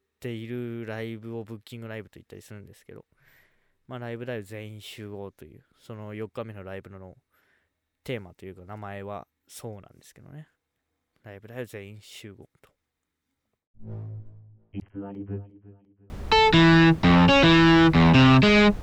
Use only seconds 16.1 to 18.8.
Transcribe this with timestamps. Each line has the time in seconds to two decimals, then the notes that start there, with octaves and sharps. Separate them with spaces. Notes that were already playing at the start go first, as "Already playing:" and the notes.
16.32 A4
16.54 E3
17.04 F2
17.29 C#4
17.43 E3
17.95 E2
18.14 C3
18.43 G#3